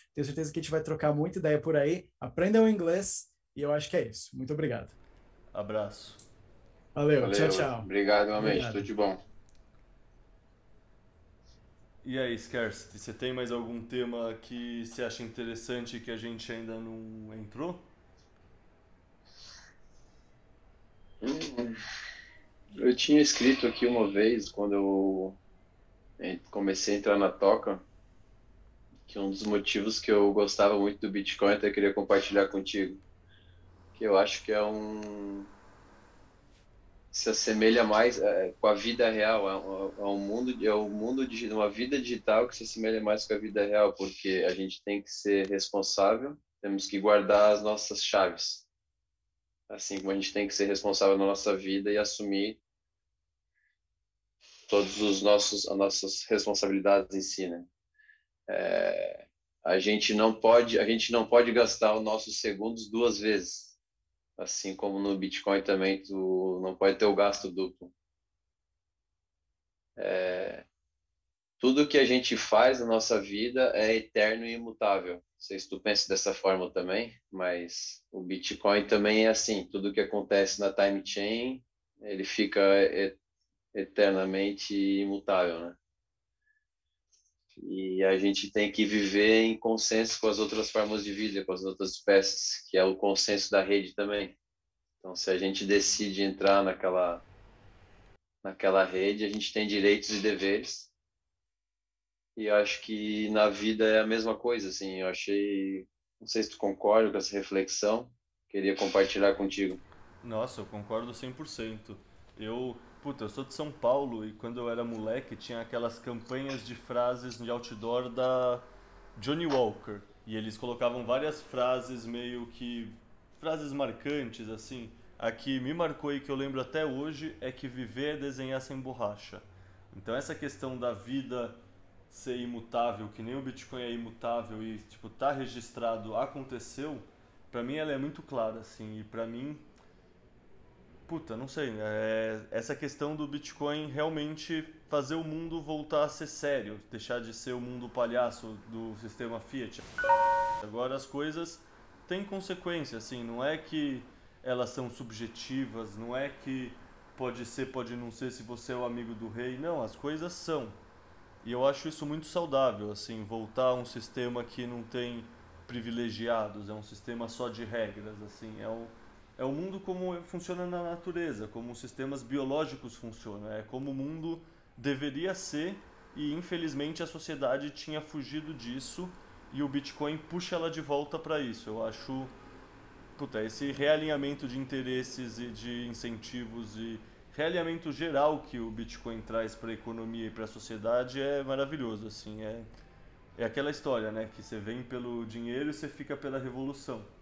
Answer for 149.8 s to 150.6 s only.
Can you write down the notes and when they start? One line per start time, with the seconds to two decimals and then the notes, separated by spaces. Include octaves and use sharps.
149.98 F#6
150.04 C#5
150.09 A#5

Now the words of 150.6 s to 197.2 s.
Agora as coisas têm consequência, assim, não é que elas são subjetivas, não é que pode ser, pode não ser se você é o amigo do rei. Não, as coisas são. E eu acho isso muito saudável, assim, voltar a um sistema que não tem privilegiados, é um sistema só de regras, assim, é um é o mundo como funciona na natureza, como os sistemas biológicos funcionam, é como o mundo deveria ser e infelizmente a sociedade tinha fugido disso e o Bitcoin puxa ela de volta para isso. Eu acho puta, esse realinhamento de interesses e de incentivos e realinhamento geral que o Bitcoin traz para a economia e para a sociedade é maravilhoso, assim, é é aquela história, né, que você vem pelo dinheiro e você fica pela revolução.